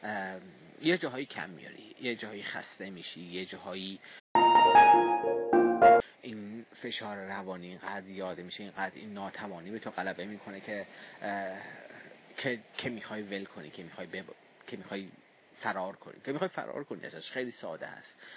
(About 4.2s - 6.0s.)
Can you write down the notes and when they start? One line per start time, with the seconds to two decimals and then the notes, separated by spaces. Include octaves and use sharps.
4.35 F4 A#5
4.55 A#5
4.65 A#4 C#5
4.75 G#5
4.94 F4
5.23 A#4 C#5
5.53 F4 G5
5.82 A#4 C#5 F5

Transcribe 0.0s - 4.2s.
یه جاهایی کم میاری یه جاهایی خسته میشی. یه جاهایی